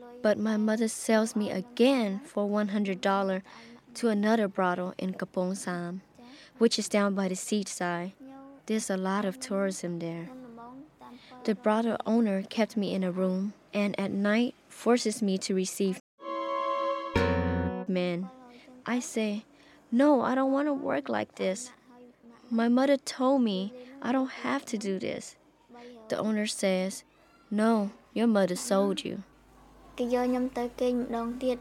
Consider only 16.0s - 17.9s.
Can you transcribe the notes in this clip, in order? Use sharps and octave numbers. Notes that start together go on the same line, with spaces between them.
E4 C#5 C6
F2 F#3 B3 A#4